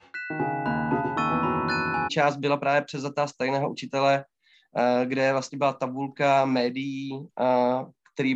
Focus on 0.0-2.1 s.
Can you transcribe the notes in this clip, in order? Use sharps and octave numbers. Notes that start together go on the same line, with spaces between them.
F#6 B6 E7
D#3
C#3 G#5
D#2 D#3 B5 F#6
C#3 A5
C#3
D#2 D#3 C#6 E6 A6 D#7
E2 E3
F#2 F#3 B5
F#6 A6 D#7
G#5